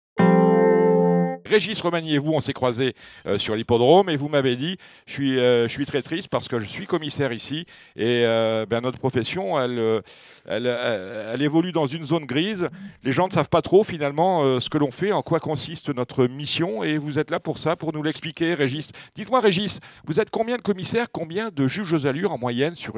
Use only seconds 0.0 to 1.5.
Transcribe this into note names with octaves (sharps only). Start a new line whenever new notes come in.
F3 G3 C4 A4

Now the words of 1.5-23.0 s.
Régis Romagny et vous, on s'est croisés euh, sur l'hippodrome et vous m'avez dit, je suis, euh, je suis très triste parce que je suis commissaire ici et euh, ben, notre profession, elle, elle, elle- évolue dans une zone grise. Les gens ne savent pas trop finalement ce que l'on fait, en quoi consiste notre mission et vous êtes là pour ça, pour nous l'expliquer, Régis. Dites-moi, Régis, vous êtes combien de commissaires, combien de juges aux allures en moyenne sur